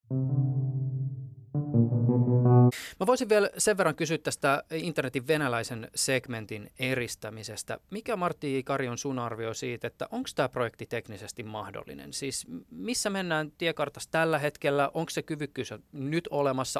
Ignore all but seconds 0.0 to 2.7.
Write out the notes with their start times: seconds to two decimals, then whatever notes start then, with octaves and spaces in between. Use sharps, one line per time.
0.11 C3
0.29 D3
1.55 D3
1.74 A#2
1.92 B2
2.09 B2
2.28 B2
2.45 B2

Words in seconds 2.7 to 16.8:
Mä voisin vielä sen verran kysyä tästä internetin venäläisen segmentin eristämisestä. Mikä Martti Kari on sun arvio siitä, että onko tämä projekti teknisesti mahdollinen? Siis missä mennään tiekartassa tällä hetkellä? Onko se kyvykkyys nyt olemassa?